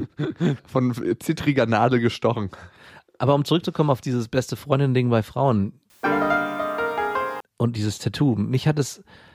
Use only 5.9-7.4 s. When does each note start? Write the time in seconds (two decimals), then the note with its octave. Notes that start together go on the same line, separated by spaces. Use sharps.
6.03 D3 G3 A#3 G5
6.12 F5
6.22 D#5
6.30 F5
6.59 D#5
6.78 A#4
6.98 G#4
7.15 C5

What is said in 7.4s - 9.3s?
und dieses Tattoo, mich hat es